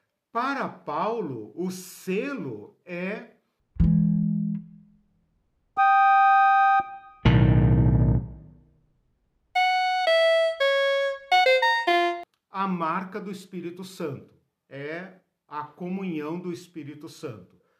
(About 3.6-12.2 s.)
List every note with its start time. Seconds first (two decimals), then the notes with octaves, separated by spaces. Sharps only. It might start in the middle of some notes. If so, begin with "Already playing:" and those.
3.80 E3 G#3
5.78 G5 D#6
7.25 B1 A2 D#3
9.56 F#5
10.07 E5
10.61 C#5
11.32 F#5
11.46 C5
11.63 A#5
11.87 F4